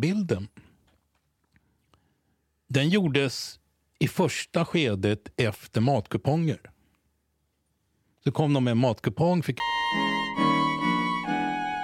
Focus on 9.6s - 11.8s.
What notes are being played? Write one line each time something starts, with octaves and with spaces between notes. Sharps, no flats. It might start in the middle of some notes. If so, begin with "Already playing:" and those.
Already playing: A#5 C6
E3 G#3 C#4
D#3 G3 A#3 C#4 B5 C#6
F3 A#3 D4 B5 C#6
E3 G#3 B3 D4 F#5 G#5